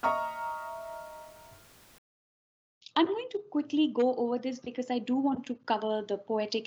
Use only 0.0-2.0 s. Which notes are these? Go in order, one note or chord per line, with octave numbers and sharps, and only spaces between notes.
D#5 E5 A#5 C#6 D#6 F6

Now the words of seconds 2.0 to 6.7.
I'm going to quickly go over this because I do want to cover the poetic